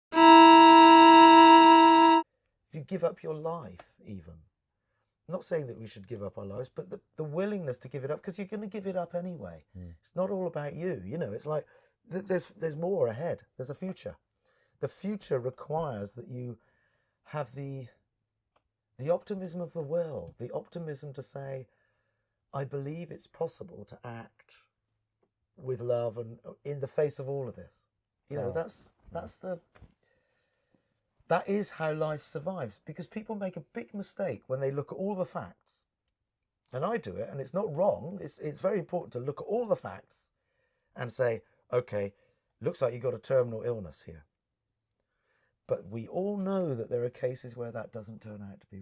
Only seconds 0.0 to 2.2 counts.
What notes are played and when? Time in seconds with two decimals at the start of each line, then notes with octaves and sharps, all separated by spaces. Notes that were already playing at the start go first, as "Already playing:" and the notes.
0.15 E4 A#5